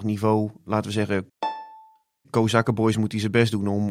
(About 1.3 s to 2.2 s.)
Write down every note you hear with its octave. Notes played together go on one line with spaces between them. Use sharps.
A5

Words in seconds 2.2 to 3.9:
Kozakkenboys moet hij zijn best doen om,